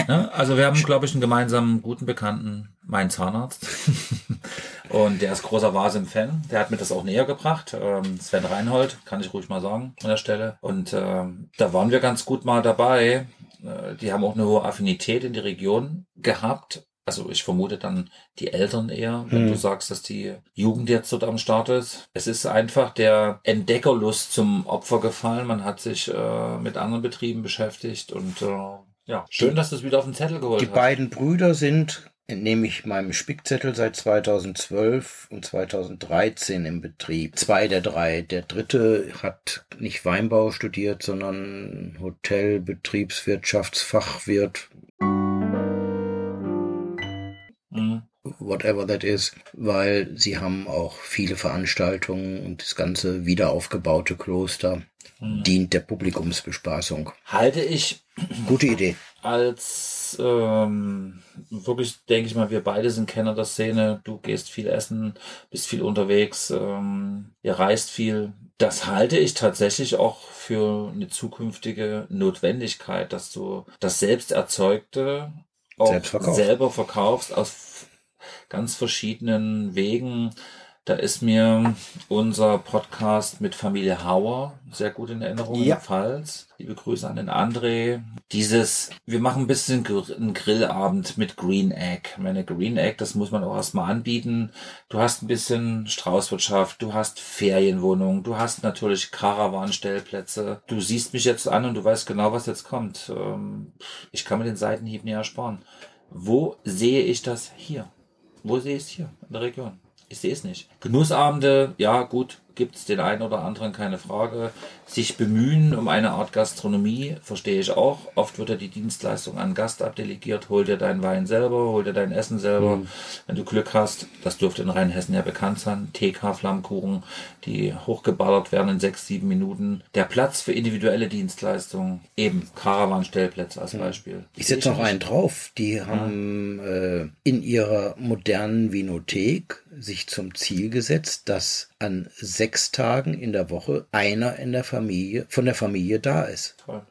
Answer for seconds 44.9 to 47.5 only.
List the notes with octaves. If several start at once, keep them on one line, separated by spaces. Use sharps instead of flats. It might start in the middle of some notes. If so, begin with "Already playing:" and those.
G2 F#4 C#6 B6
A3
B3 D4 D#4 A#4
F3 G3 D4
G2 B6 F#7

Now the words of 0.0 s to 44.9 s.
ne? Also wir haben, glaube ich, einen gemeinsamen guten Bekannten, meinen Zahnarzt. Und der ist großer Vasim-Fan. Der hat mir das auch näher gebracht. Ähm, Sven Reinhold, kann ich ruhig mal sagen an der Stelle. Und ähm, da waren wir ganz gut mal dabei. Äh, die haben auch eine hohe Affinität in die Region gehabt. Also ich vermute dann die Eltern eher, wenn Hm. du sagst, dass die Jugend jetzt dort am Start ist. Es ist einfach der Entdeckerlust zum Opfer gefallen. Man hat sich äh, mit anderen Betrieben beschäftigt und äh, ja, schön, dass du es wieder auf den Zettel geholt Die hast. beiden Brüder sind, entnehme ich meinem Spickzettel, seit 2012 und 2013 im Betrieb. Zwei der drei. Der dritte hat nicht Weinbau studiert, sondern Hotel, Betriebswirtschaftsfachwirt,